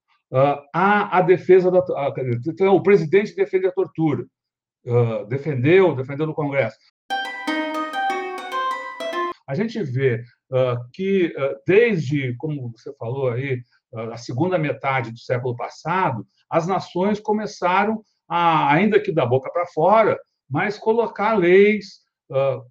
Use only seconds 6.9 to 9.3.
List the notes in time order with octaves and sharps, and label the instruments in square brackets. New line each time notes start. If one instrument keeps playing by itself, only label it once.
[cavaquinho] G5
B5
D#4
D#5
G5
F#4
F#5
C5
B5
E5
F4